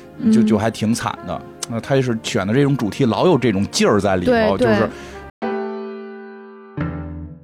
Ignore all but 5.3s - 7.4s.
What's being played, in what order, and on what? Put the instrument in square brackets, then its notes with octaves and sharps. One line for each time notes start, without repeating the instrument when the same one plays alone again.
[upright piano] A3 G4 B4
[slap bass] E2 D3